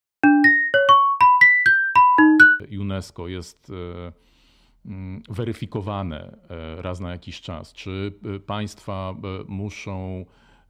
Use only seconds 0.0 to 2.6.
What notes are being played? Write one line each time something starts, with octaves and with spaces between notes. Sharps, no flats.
D4
A#6
C#5
C#6
B5
B6
G6
B5
D#4
F#6